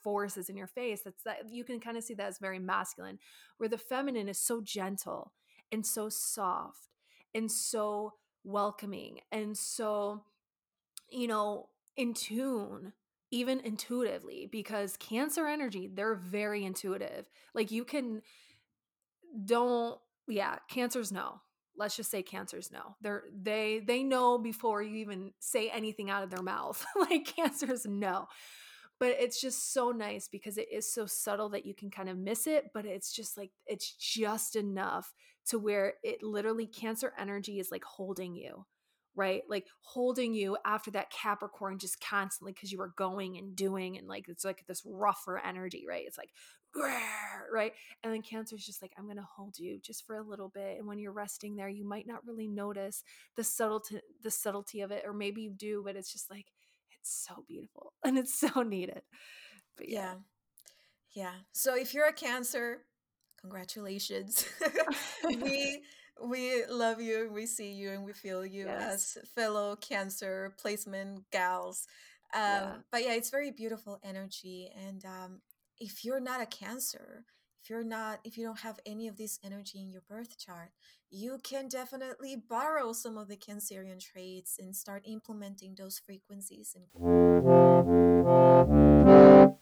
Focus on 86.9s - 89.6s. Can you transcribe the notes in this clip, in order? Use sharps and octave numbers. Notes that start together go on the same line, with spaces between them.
F2
C3 F3
F2
C3 F3
D2
D3 G3 C4